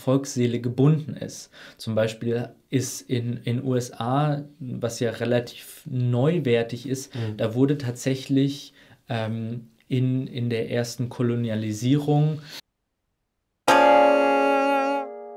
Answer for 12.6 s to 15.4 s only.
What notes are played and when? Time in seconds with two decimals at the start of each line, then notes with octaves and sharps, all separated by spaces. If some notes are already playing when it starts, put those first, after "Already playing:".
13.68 F3 A#3 C#4 G#4 D5